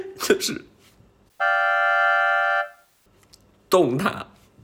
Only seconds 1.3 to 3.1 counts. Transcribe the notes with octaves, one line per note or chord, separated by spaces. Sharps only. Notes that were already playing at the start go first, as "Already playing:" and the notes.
D5 F5 G5 E6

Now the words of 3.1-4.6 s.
动他，